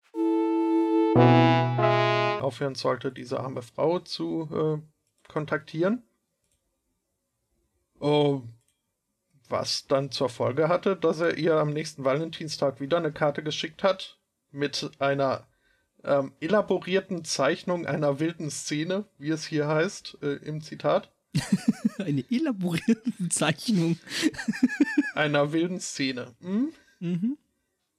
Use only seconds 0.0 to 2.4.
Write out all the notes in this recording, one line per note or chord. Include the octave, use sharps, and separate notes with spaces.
E4 A4
B2 E3 B3 C4 F#4
G#3 F4 E5